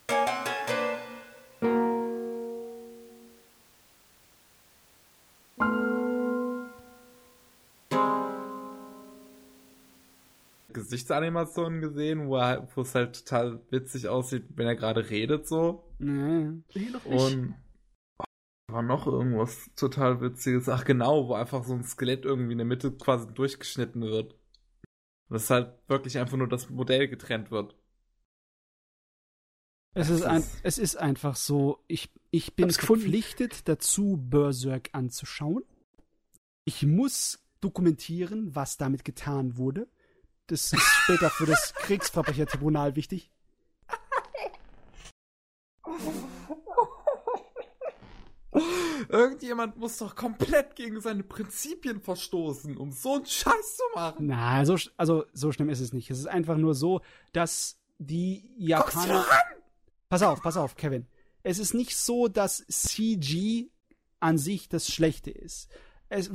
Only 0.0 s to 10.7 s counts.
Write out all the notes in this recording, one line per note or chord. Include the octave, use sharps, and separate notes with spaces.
A#3 C#5 G#5
C4 F#5
C#4 A4 G#5
A#3 D4 B4 C5
A#3 F#4 A#4
A3 B3 C6 F6
G3 G#3 C4